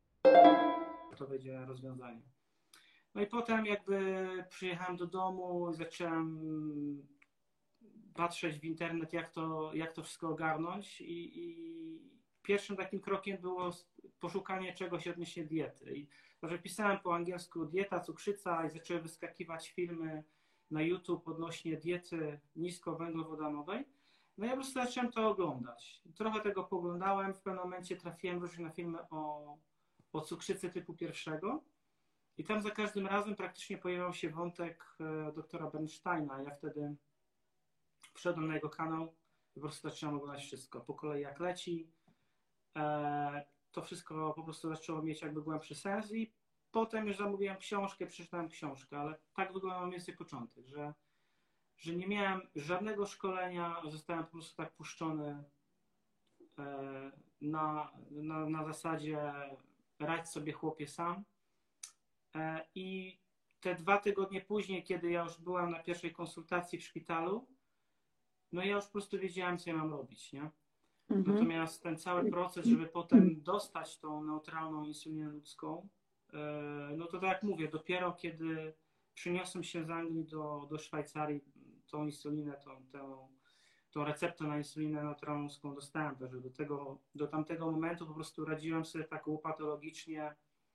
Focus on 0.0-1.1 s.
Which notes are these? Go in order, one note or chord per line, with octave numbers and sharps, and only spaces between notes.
C5
F5
E4